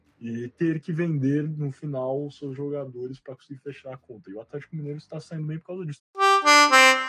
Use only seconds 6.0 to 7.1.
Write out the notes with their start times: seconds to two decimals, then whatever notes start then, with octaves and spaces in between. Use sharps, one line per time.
6.18 G4
6.45 D4
6.72 C4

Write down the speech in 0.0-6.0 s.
e ter que vender no final os seus jogadores para conseguir fechar a conta. E o Atlético Mineiro está saindo bem por causa disso.